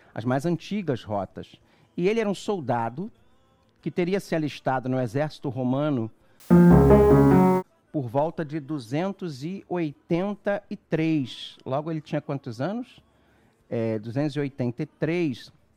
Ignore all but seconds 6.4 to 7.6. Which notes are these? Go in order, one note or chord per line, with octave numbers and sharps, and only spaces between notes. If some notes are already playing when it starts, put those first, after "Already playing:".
F3
C#2
G#3
C#3
F#3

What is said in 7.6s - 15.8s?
por volta de 283. Logo ele tinha quantos anos? É, 283,